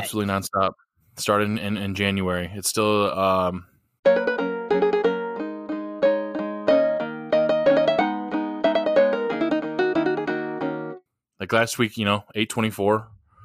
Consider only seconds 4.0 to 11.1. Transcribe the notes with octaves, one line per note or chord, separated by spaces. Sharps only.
F#3 A#3 C#5
B4
B4
F#3 A#3 C#4 A#4
F#3 A#3 C#4 G#4
G#4
G#4
F#3 A#3 C#4 A#4
G#3 D#4
G#3 D#4
G#3 D#4 C#5
G#3 D#4
D#3 A#3 C#4 D#5
D#3 A#3
D#3 A#3 D#5
D#5
D#3 A#3 C#4 C#5
D#5
E5
G#3 B3 D#4 F#5
G#3 B3 D#4
G#3 B3 D#4 E5
E5
D#5
G#3 B3 D#4 C#5
A#4
D#3 A#3 D#4 G#4
E4
D#4
D#3 A#3 D#4
F#4
D#3 A#3 D#4 E4
F#4
G#4
D#3 A#3 D#4 F#4
D#3 A#3 C#4